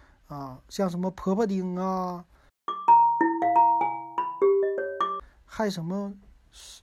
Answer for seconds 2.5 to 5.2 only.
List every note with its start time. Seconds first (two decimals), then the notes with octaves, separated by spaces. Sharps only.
2.68 D6
2.88 A#5
3.21 E4
3.42 F5
3.56 A#5
3.81 G#5
4.18 B5
4.42 G4
4.63 D#5
4.78 C#5
5.01 D6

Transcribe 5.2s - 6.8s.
还什么。